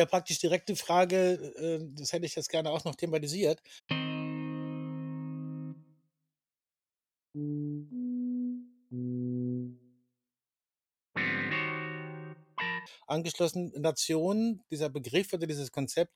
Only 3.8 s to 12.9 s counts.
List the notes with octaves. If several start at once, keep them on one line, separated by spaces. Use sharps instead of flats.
D#3 C4 D#4 C5
D3
B3
B2
G#2 D3 F3 G3 B3 C4
D#3 D#4 F#4 G4 C5 C#5
F3 A#4 F5 A5 B5